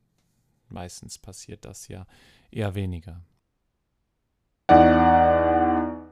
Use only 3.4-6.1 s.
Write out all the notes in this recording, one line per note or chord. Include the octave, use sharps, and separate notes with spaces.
E2 D#4 D5 F#5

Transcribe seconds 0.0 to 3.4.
Meistens passiert das ja eher weniger.